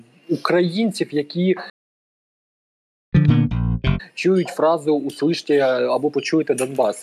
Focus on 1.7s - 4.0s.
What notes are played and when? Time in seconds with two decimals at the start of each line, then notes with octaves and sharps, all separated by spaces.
3.14 D3 F3
3.28 A#2 D3 A#3 B3
3.51 A#1
3.84 F#1 C3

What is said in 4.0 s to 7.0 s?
чують фразу «услышьте або почуєте Донбас.